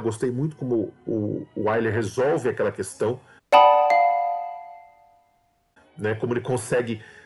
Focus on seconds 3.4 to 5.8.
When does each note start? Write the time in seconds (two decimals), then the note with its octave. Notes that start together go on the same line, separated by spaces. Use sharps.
3.53 D5 F#5 G5 A5 B5 D#6
3.90 F5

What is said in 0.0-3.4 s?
Eu gostei muito como o, o Wyler resolve aquela questão,